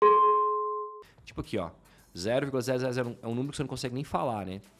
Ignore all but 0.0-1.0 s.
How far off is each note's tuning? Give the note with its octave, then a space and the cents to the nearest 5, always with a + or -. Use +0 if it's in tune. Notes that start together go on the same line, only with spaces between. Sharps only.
G#4 +35 C6 +0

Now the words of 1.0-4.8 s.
Tipo aqui, ó. 0,000 é um número que você não consegue nem falar, né?